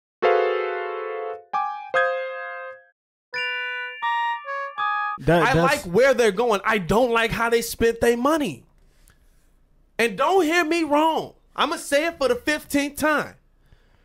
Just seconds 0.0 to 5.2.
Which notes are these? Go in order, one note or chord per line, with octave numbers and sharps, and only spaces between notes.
F#4 G#4 A4 B4 C5 F5
G5 G#5 D6
C5 F5 D#6 G6 G#6
B4 A6 D7 F7
A#5 D6
C#5
G#5 D6 D#6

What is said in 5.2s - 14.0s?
That- I like where they're going. I don't like how they spent their money. And don't hear me wrong. I'm gonna say it for the 15th time.